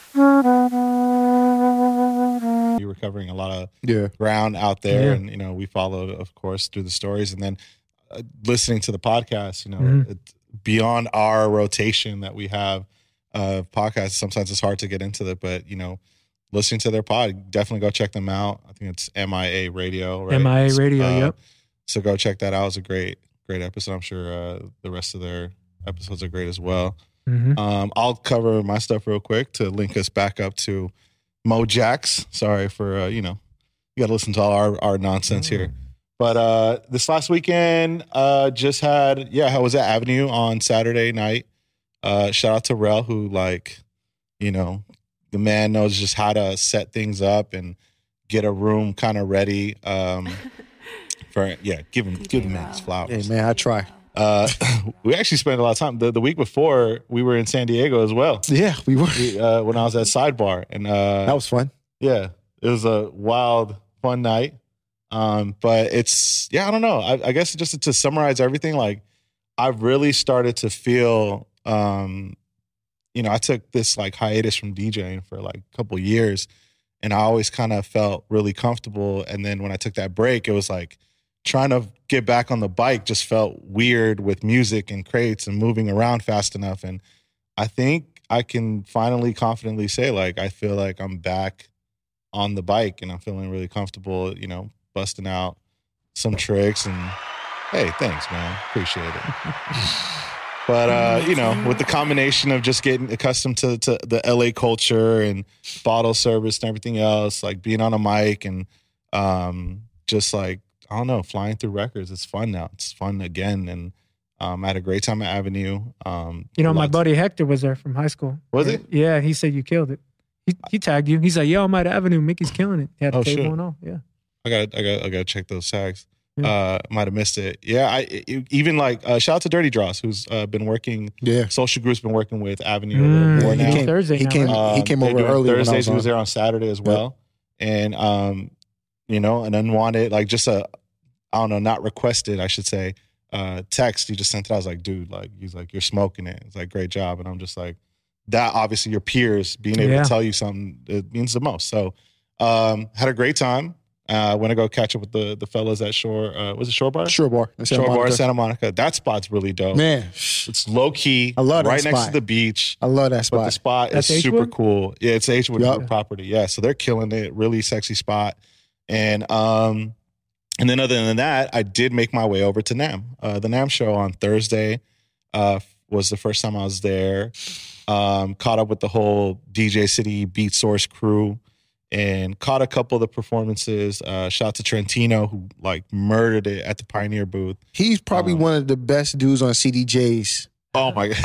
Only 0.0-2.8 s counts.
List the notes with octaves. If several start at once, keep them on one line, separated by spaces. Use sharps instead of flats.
C#4
B3
B3
A#3